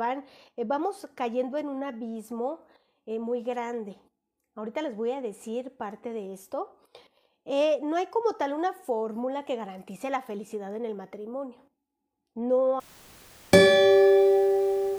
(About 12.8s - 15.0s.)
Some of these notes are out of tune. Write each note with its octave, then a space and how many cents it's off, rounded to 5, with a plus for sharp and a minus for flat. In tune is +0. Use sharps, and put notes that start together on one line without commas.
G4 +0 D5 -35